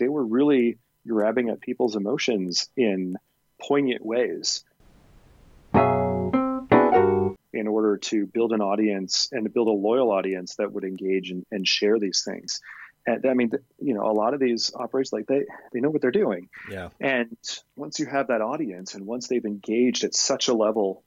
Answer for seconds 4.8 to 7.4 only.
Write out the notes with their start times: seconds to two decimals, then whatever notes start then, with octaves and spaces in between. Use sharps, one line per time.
5.74 F#2 B2 F#3 G#4 E5 F5
6.33 C4
6.72 B3 C4 D4 E4 F#4 G#4
6.92 G2 F#4 A#4 F5 F#5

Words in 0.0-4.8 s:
they were really grabbing at people's emotions in poignant ways